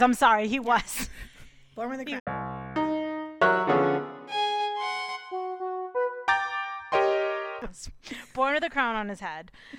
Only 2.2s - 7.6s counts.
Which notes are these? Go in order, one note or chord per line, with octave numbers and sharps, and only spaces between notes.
C2
D#4
F#3 A#4 C#5 E5 F#6
D3 F3 B3 C#4 G#4 A4
G#4 G#5
F#5 C6
F#4
F#4
B4
G5 A#5 D6 G6 A6
G4 A#4 C#5 D#5 G5 C6